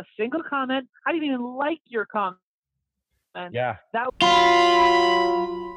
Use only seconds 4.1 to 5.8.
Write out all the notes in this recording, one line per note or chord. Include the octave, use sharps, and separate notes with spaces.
F#3 F4 B5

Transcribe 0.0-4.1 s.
a single comment. I didn't even like your comment. Yeah, That